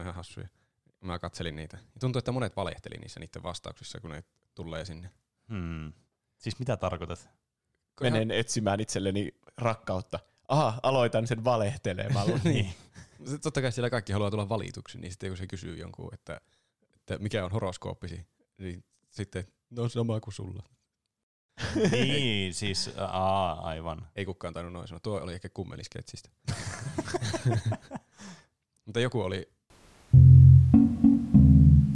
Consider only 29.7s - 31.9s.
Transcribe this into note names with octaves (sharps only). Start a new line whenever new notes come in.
F2 C3
A#3 C#4
A#3 C#4
D#2 C#3 G#3 C4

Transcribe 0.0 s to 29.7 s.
ihan hassuja. Mä katselin niitä. Ja tuntuu, että monet valehteli niissä niiden vastauksissa, kun ne tulee sinne. Hmm. Siis mitä tarkoitat? Menen etsimään itselleni rakkautta. Aha, aloitan sen valehtelemalla. niin. Totta kai siellä kaikki haluaa tulla valituksi, niin sitten kun se kysyy jonkun, että, että mikä on horoskooppisi, niin sitten no sama kuin sulla. niin, siis aa, aivan. Ei kukaan tainnut noin sanoa. Tuo oli ehkä kummelisketsistä. Mutta joku oli,